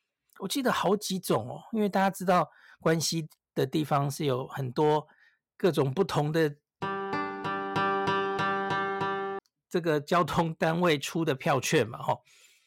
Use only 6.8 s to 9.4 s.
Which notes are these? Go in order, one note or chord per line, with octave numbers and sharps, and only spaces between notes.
G3
D4
G3
G3
G3
G3
G3
G3